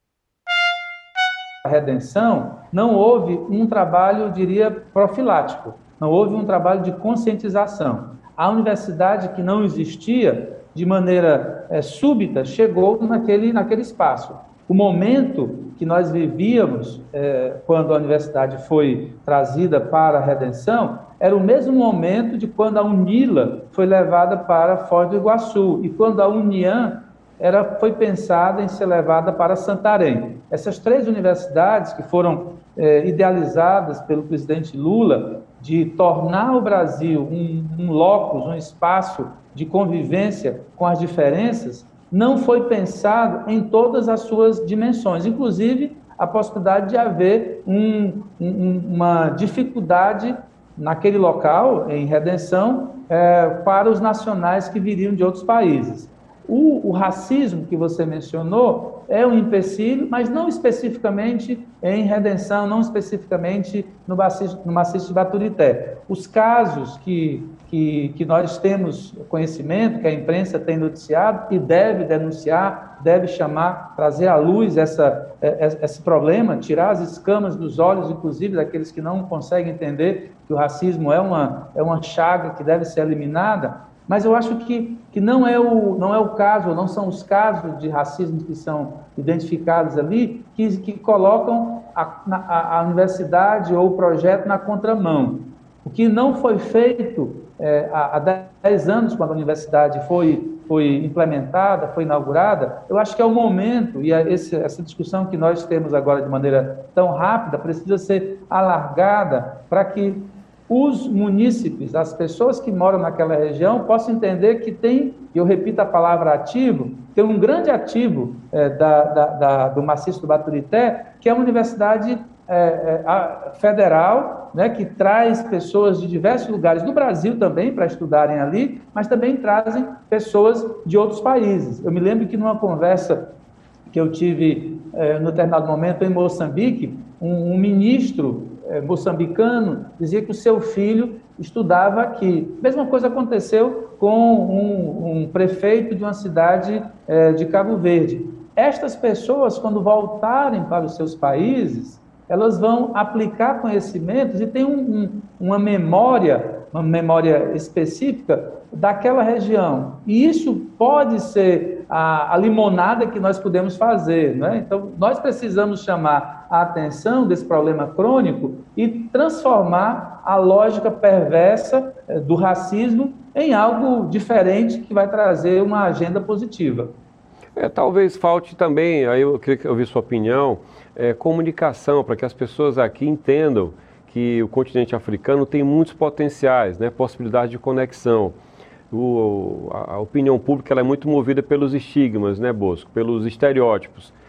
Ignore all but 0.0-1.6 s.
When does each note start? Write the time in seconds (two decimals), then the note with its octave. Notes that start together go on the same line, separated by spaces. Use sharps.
0.49 F5
1.17 F#5